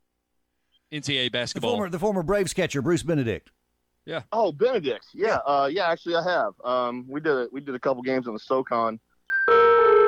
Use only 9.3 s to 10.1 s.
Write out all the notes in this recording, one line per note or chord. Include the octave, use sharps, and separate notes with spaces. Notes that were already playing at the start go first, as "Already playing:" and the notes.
Already playing: G6
A#4 E6
E6
A4
G#4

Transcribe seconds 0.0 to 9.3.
NCAA The basketball. former, the former Braves catcher, Bruce Benedict. Yeah. Oh, Benedict. Yeah, uh, yeah. Actually, I have. Um, we did a, we did a couple games on the SoCon